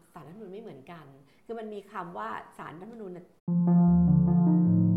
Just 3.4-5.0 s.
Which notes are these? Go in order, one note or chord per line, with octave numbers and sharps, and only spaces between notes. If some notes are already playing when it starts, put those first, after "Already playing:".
F3
F3
D#2
D3
F3
D#4
A2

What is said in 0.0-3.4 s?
สารรัฐธรรมนูญไม่เหมือนกันคือมันมีคำว่าสารรัฐธรรมนูญเนี่ย